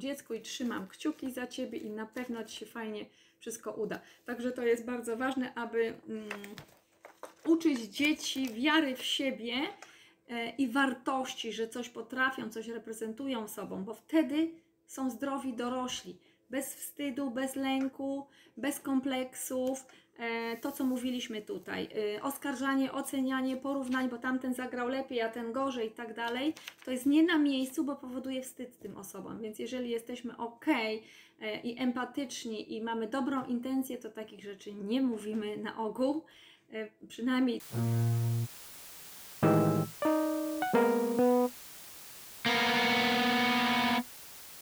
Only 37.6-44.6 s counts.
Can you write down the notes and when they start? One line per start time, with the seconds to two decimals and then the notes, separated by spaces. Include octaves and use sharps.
37.72 A#2
39.42 A2 D#3 E3 G#3 G4 E6
40.02 D#4 D5
40.62 F#5
40.74 G#3 A#3 B3 A#4
41.19 B3
42.46 A#3 B3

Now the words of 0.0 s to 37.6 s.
dziecku i trzymam kciuki za ciebie i na pewno ci się fajnie wszystko uda. Także to jest bardzo ważne, aby mm, uczyć dzieci wiary w siebie e, i wartości, że coś potrafią, coś reprezentują sobą, bo wtedy są zdrowi dorośli bez wstydu, bez lęku, bez kompleksów. E, to, co mówiliśmy tutaj, e, oskarżanie, ocenianie, porównanie, bo tamten zagrał lepiej, a ten gorzej i tak dalej, to jest nie na miejscu, bo powoduje wstyd tym osobom. Więc jeżeli jesteśmy ok e, i empatyczni i mamy dobrą intencję, to takich rzeczy nie mówimy na ogół, przynajmniej